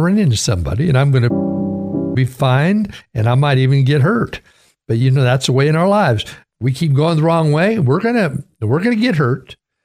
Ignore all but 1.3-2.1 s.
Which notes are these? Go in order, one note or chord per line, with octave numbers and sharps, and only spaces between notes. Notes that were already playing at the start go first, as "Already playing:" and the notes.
Already playing: G2 E3 G3 C#4
G2
E3 G3 C#4